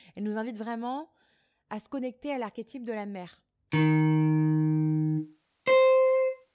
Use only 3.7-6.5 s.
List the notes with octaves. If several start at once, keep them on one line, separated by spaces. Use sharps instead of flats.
D#3
C5